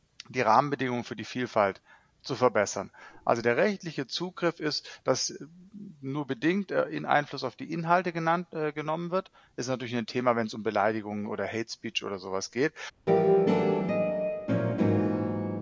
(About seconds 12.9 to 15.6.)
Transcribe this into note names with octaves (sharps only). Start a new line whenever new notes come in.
E3 F3 G3 G4 A#4 D5
E3 F#3 G3 A#3 D4 A4
D#5
A#2 F3 F#3 A#3 C#4 E4
G#2 E3 F#3 A#3 F4 F#4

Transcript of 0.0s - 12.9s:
die Rahmenbedingungen für die Vielfalt zu verbessern. Also der rechtliche Zugriff ist, dass nur bedingt äh, in Einfluss auf die Inhalte genannt, äh, genommen wird. Ist natürlich ein Thema, wenn es um Beleidigungen oder Hate Speech oder sowas geht.